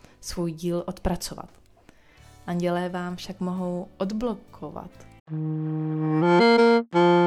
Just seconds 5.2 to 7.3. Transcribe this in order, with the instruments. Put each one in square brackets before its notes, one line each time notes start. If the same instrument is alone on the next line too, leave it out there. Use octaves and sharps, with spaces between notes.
[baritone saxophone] D#3
F3
A#3
A#3
F3